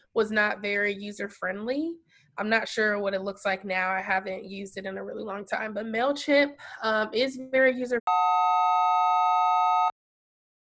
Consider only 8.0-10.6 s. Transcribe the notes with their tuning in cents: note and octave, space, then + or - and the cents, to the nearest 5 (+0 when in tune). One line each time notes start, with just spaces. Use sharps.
F#5 -20 A5 +20 D#6 +25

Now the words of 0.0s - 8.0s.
was not very user friendly. I'm not sure what it looks like now. I haven't used it in a really long time, but MailChimp um, is very user